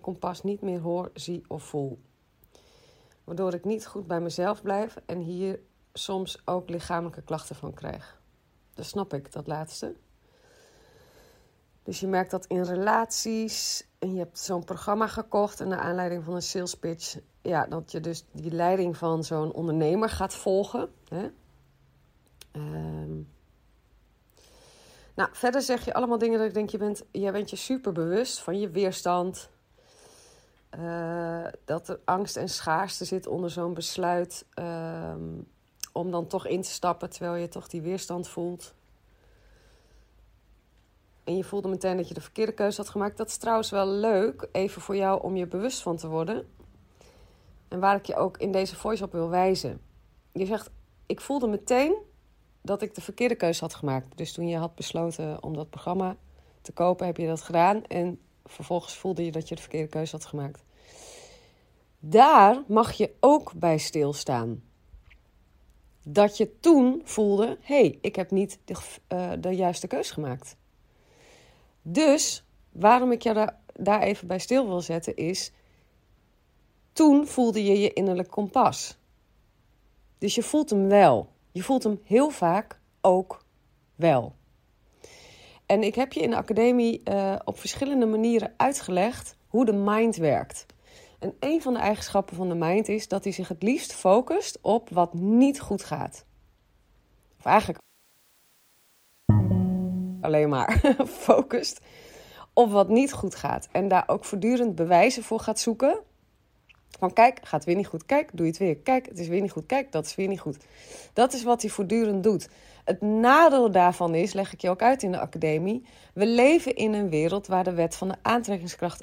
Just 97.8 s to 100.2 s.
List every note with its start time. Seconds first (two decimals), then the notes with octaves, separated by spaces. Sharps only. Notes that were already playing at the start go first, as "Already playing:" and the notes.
99.29 G#2
99.40 F#3
99.51 F#3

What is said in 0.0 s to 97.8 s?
kompas niet meer hoor, zie of voel. Waardoor ik niet goed bij mezelf blijf en hier soms ook lichamelijke klachten van krijg. Dat snap ik, dat laatste. Dus je merkt dat in relaties en je hebt zo'n programma gekocht en naar aanleiding van een sales pitch, ja, dat je dus die leiding van zo'n ondernemer gaat volgen. Hè? Um, nou, verder zeg je allemaal dingen dat ik denk, je bent, jij bent je super bewust van je weerstand. Uh, dat er angst en schaarste zit onder zo'n besluit um, om dan toch in te stappen terwijl je toch die weerstand voelt. En je voelde meteen dat je de verkeerde keuze had gemaakt. Dat is trouwens wel leuk, even voor jou om je bewust van te worden. En waar ik je ook in deze voice op wil wijzen. Je zegt, ik voelde meteen dat ik de verkeerde keuze had gemaakt. Dus toen je had besloten om dat programma te kopen, heb je dat gedaan. En vervolgens voelde je dat je de verkeerde keuze had gemaakt. Daar mag je ook bij stilstaan. Dat je toen voelde: hey, ik heb niet de, uh, de juiste keuze gemaakt. Dus waarom ik je daar, daar even bij stil wil zetten is. Toen voelde je je innerlijk kompas. Dus je voelt hem wel. Je voelt hem heel vaak ook wel. En ik heb je in de academie uh, op verschillende manieren uitgelegd hoe de mind werkt. En een van de eigenschappen van de mind is dat hij zich het liefst focust op wat niet goed gaat. Of eigenlijk